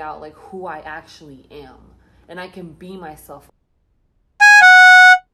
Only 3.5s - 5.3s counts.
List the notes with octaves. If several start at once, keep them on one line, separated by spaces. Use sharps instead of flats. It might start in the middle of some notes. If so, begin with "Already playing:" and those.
G#5
F#5